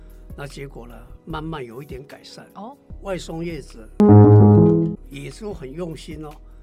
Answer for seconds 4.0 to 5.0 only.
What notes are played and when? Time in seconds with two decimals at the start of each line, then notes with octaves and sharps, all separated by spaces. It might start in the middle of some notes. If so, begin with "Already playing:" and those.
Already playing: G#3
4.09 G#2
4.24 G#2
4.40 G#3
4.56 E3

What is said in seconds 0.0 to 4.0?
那结果呢慢慢有一点改善哦。外送业者